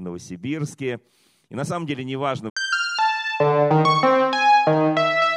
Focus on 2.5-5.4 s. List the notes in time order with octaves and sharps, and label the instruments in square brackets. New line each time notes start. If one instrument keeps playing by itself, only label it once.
[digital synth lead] G6
F6
A5
D3
D#3
C#6
C4
G#5
D#3
E5
E5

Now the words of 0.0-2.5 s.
Новосибирске, и на самом деле неважно,